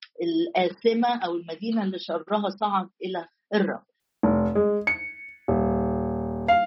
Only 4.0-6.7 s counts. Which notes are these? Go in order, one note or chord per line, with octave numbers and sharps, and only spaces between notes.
F1
G#3
C#7
D#1
F5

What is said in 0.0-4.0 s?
الآثمة أو المدينة اللي شرها صعد إلى الرب.